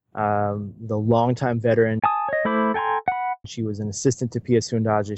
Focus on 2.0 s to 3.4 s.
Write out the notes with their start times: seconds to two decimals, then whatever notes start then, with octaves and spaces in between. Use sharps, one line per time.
2.04 G#5 A5 D#6
2.29 C#5 D#5
2.45 A3 E4 C5 B5 D6
2.74 A4 G5 G#5 A#5 C6
3.08 F#5 B5